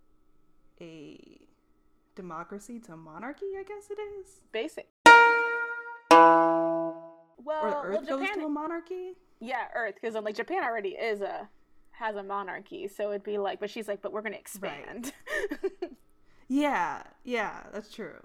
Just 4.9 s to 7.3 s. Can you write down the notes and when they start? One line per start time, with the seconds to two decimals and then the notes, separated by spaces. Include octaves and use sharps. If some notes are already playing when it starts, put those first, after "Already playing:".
5.06 A#4
6.11 E3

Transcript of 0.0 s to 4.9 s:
a democracy to monarchy. I guess it is basic.